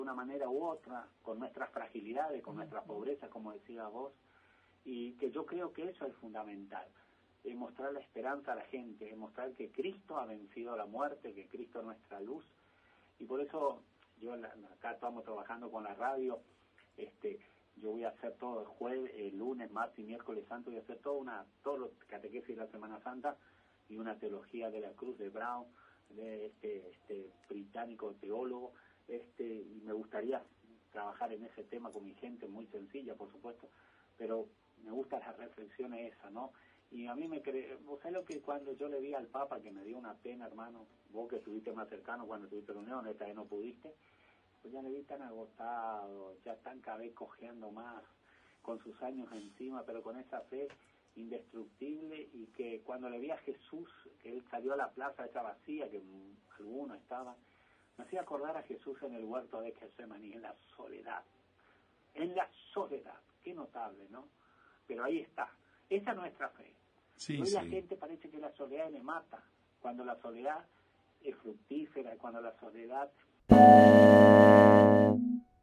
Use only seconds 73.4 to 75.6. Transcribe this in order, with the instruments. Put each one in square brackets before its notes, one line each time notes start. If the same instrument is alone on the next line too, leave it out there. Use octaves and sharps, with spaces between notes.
[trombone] G#2 [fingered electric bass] A3 B3 [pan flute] D5 [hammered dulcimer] F#5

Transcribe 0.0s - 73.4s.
una manera u otra, con nuestras fragilidades, con nuestras pobrezas, como decía vos, y que yo creo que eso es fundamental mostrar la esperanza a la gente, mostrar que Cristo ha vencido la muerte, que Cristo es nuestra luz. Y por eso yo acá estamos trabajando con la radio, este, yo voy a hacer todo el jueves, el lunes, martes y miércoles santo, voy a hacer toda una, todo lo catequesis de la Semana Santa y una teología de la cruz de Brown, de este, este británico teólogo, este, y me gustaría trabajar en ese tema con mi gente, muy sencilla, por supuesto, pero me gustan las reflexiones esas, ¿no? Y a mí me cree, vos sabés lo que cuando yo le vi al Papa, que me dio una pena, hermano, vos que estuviste más cercano cuando estuviste reunión, esta vez no pudiste, pues ya le vi tan agotado, ya tan vez cojeando más, con sus años encima, pero con esa fe indestructible y que cuando le vi a Jesús, que él salió a la plaza esa vacía, que alguno estaba, me hacía acordar a Jesús en el huerto de Getsemaní, en la soledad, en la soledad, qué notable, ¿no? Pero ahí está, esa es nuestra fe. Hoy la gente parece que la soledad le mata, cuando la soledad es fructífera, cuando la soledad